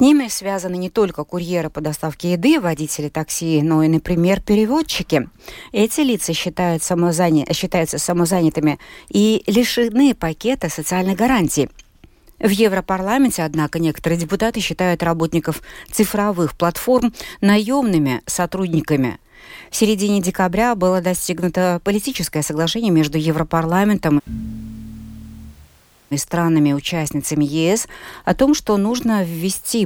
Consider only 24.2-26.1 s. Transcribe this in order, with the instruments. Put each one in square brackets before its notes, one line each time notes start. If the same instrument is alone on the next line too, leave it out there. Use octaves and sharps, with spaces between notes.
[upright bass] D#1 D2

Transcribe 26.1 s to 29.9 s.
и странами-участницами ЕС о том, что нужно ввести